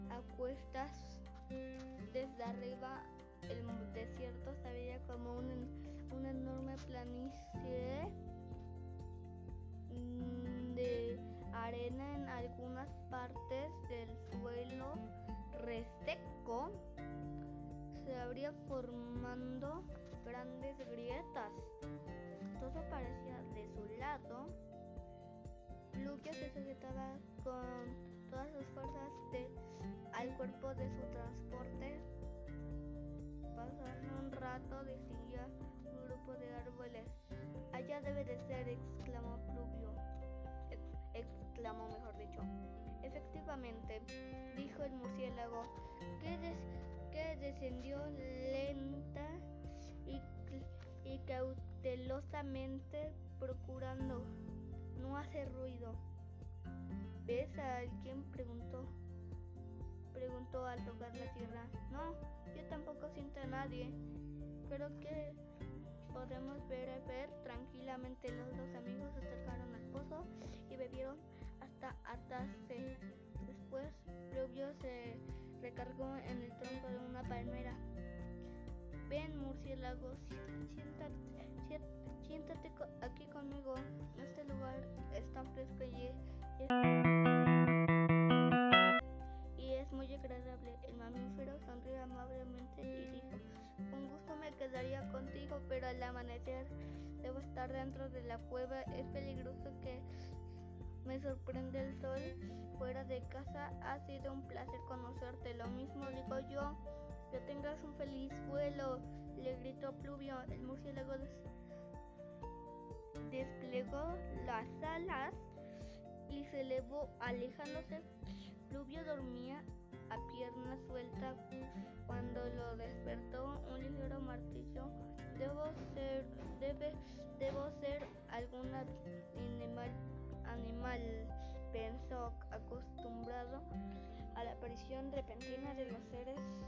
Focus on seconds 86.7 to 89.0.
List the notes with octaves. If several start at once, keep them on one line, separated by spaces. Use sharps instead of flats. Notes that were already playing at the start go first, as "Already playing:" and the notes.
Already playing: B3
E3
E3
B3
E3
E3
E3
E3
B3
B3
F#3 E5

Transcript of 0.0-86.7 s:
cuestas desde arriba. El desierto se veía como un, una enorme planicie de arena en algunas partes del suelo reseco se habría formando grandes grietas. Todo parecía desolado. Luke se sujetaba con todas sus fuerzas al cuerpo de su transporte. Pasando un rato distinguía un grupo de árboles. Allá debe de ser, exclamó Pluvio. Exclamó, mejor dicho. Efectivamente, dijo el murciélago, que, que descendió lenta y, y cautelosamente procurando no hacer ruido. ¿Ves a alguien? Preguntó. Preguntó al tocar la tierra. No, yo tampoco siento a nadie. Creo que podemos ver, ver tranquilamente. Los dos amigos se acercaron al pozo y bebieron atarse. Después, Rubio se recargó en el tronco de una palmera. Ven, murciélago, siéntate, siéntate aquí conmigo. Este lugar está fresco y